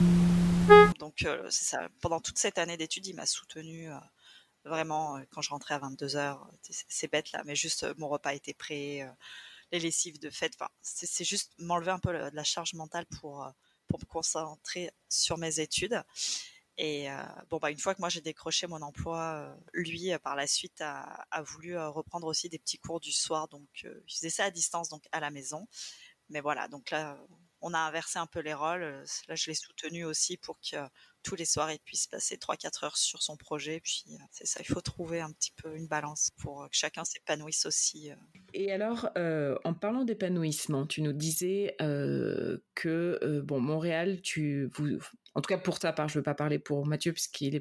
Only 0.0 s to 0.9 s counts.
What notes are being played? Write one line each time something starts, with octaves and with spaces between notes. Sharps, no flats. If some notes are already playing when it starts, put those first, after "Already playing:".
Already playing: F3
G#4